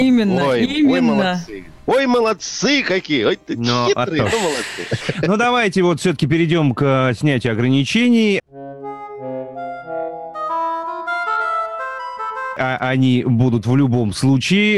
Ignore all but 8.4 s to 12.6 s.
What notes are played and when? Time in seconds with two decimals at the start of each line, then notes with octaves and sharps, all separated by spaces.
8.49 C#3
8.82 G#4
9.17 C3
9.56 F5
9.83 E3
10.34 D#5
10.49 E4
10.87 F4
11.07 F5
11.27 A4
11.40 E5
11.79 C5
11.99 B5
12.19 A4
12.36 C5